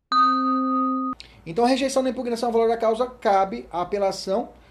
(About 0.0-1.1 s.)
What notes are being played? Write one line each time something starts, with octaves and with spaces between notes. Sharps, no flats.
C4 D#6